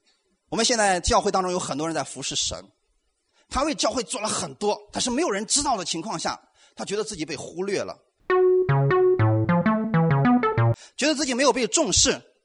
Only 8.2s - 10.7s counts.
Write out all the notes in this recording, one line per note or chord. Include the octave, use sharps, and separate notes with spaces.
F#4
C#3
F#4
A2
F3
A3
E3
C#3
B3
A4
A#2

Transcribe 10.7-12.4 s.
觉得自己没有被重视。